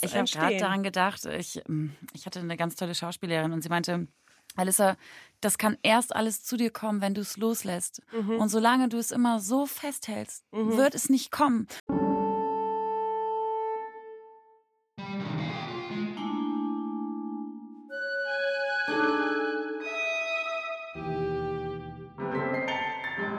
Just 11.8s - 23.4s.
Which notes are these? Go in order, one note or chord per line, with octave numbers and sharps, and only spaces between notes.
G3 C#4 A4
G3
C3 D#3
A#2 F5
G#4 G5
F4
G#3
A3 A#3 D4 E4 G#5
C#5 F#6
G#5
D4 D#4 G#4 A4
E5 D#6
E1 D#2 E3 G4
C3 G3 B3
C#3 C4 A4 C5 B6
D#5 C7
A5 A#5 A6 C#7 F7 G7
A6
D#1 G3 G#3